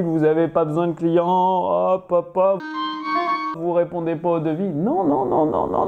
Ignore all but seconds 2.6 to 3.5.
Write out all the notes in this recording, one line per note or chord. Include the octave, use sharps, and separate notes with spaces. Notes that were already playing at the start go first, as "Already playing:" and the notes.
Already playing: D#4
C6
D#4 C#6
F4
D#4